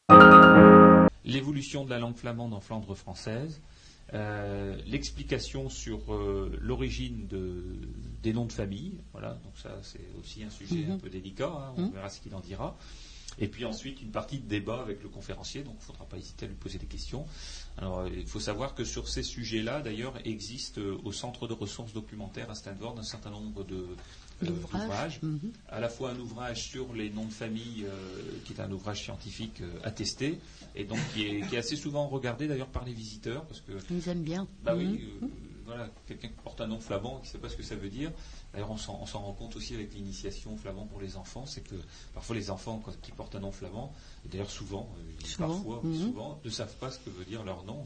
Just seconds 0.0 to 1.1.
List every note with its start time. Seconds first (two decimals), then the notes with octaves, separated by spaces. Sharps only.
0.09 F2 D#3 G#3 C4 D#4 D#6
0.20 F6
0.31 D#6
0.42 F6
0.54 F2 D#3 G#3 C4 D#4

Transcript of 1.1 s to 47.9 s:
l'évolution de la langue flamande en Flandre française, euh, l'explication sur euh, l'origine des noms de famille. Voilà, donc ça c'est aussi un sujet un mhm. peu délicat, hein, on mhm. verra ce qu'il en dira. Et puis ensuite une partie de débat avec le conférencier, donc il ne faudra pas hésiter à lui poser des questions. Alors il faut savoir que sur ces sujets-là, d'ailleurs, existe euh, au centre de ressources documentaires à Stanford un certain nombre de, d'ouvrages, mhm. à la fois un ouvrage sur les noms de famille, euh, qui est un ouvrage scientifique euh, attesté, et donc qui est, assez souvent regardé d'ailleurs par les visiteurs, parce que ils aiment bien. Bah oui, mhm. euh, voilà, quelqu'un qui porte un nom flamand, qui ne sait pas ce que ça veut dire. D'ailleurs, on s'en rend compte aussi avec l'initiation flamand pour les enfants, c'est que parfois les enfants qui portent un nom flamand, d'ailleurs souvent, parfois, mhm. souvent, ne savent pas ce que veut dire leur nom.